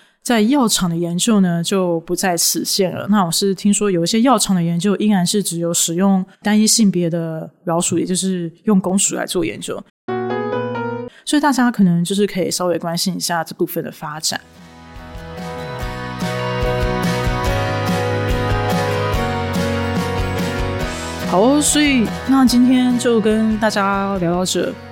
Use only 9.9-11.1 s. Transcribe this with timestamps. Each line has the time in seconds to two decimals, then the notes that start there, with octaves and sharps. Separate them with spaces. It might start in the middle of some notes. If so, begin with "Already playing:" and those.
10.08 A#2 F#4
10.30 B3 G#4
10.52 A#2 B4
10.75 B3 A#4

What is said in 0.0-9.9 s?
在药厂的研究呢就不在此限了。那我是听说有一些药厂的研究依然是只有使用单一性别的老鼠，也就是用公鼠来做研究，